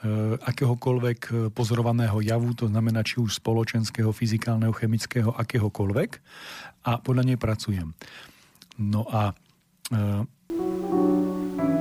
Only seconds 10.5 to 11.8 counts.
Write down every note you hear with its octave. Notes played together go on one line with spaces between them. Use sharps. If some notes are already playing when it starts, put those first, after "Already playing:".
Already playing: E4
F#3 F#4
G4
F#3 D4 F#4
E3 C#4 E4